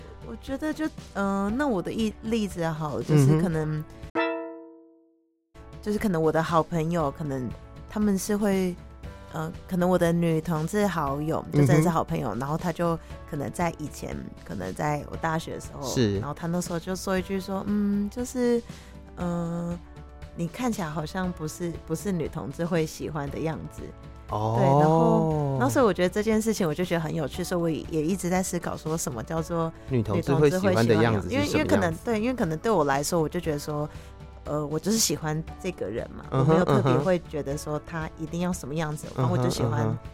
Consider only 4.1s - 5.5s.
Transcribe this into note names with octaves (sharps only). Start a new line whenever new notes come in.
E4 A#4 E5 A5